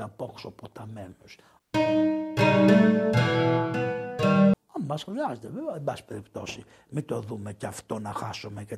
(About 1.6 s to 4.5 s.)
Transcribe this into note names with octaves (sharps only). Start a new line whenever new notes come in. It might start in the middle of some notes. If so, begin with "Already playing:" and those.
D#4
C#3 G3 D#4
A3
B2 E3
B3
D#3 G3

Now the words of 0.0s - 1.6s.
απόξω ποταμένους.